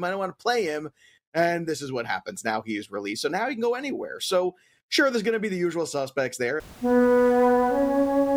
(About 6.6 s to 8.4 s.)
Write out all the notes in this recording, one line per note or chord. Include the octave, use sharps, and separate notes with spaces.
B3
C#4